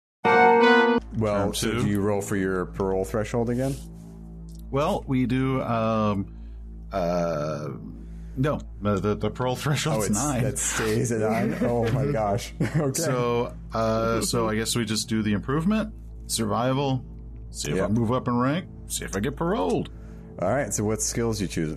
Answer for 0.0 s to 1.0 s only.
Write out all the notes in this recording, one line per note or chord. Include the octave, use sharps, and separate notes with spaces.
F#2 A#3 C5 F#5 A5
B3 F4 B4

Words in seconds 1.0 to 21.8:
Well, Term so two. do you roll for your parole threshold again? well, we do. Um, uh, no, the the, parole threshold's Oh, it's, nine. that stays at nine. Oh my gosh. Okay. so uh, so I guess we just do the improvement, survival. See if Yeah. I move up in rank. See if I get paroled. all right. So what skills you choose?